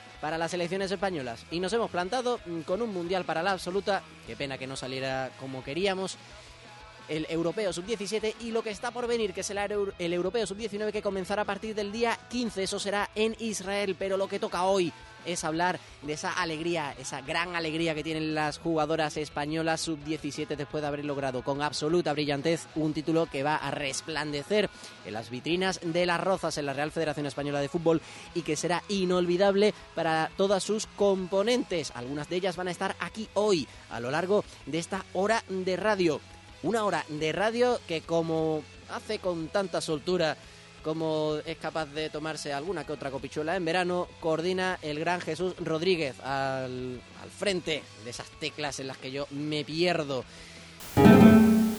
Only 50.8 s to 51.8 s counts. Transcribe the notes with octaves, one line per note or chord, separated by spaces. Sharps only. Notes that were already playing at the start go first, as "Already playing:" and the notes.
C#3
A3
C4
A3